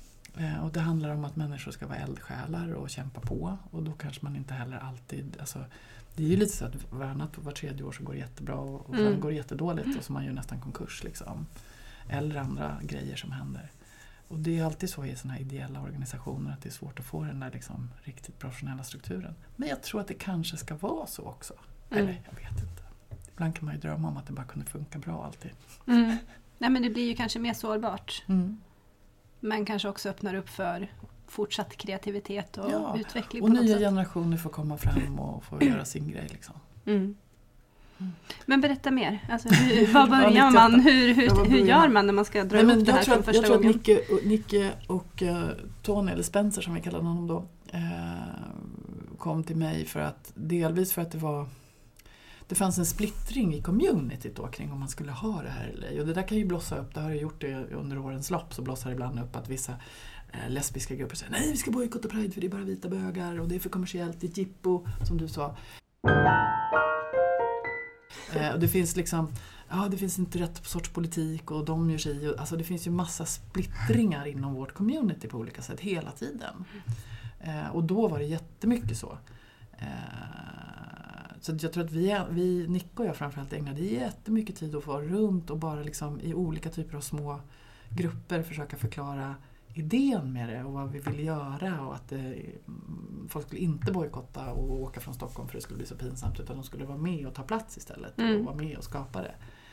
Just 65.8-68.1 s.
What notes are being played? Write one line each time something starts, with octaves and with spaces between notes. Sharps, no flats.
E1 A1 D3 D#6 G6
F#5 A5 A#5 E6 F#6
A#4 D#5 C#6 D#6 F6
C5 F5
A#4
B6